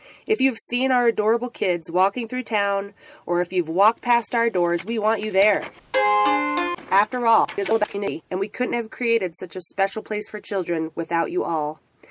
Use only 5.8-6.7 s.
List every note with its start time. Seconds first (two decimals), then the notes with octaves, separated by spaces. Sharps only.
5.94 G#4 C5
6.25 D4
6.57 F4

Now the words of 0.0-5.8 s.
If you've seen our adorable kids walking through town, or if you've walked past our doors, we want you there.